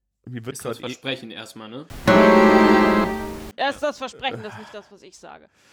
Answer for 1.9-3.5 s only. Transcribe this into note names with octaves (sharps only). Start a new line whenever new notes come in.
F#3 G#3 A3 D#4 E4 G4 C5